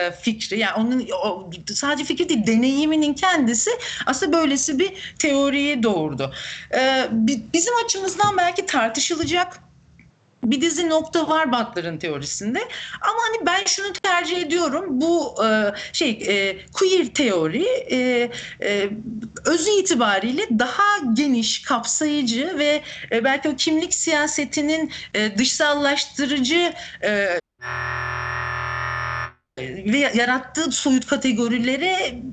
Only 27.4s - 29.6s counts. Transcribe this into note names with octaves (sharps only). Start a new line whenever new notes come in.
E2 B2 A6 A#6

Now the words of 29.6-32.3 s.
ve yarattığı soyut kategorilere